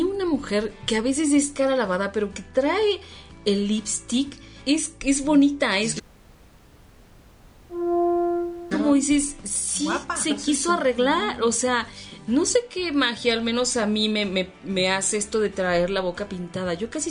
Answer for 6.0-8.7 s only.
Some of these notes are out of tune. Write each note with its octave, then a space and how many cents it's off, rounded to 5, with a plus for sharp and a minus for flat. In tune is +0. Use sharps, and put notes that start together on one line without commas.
F4 -15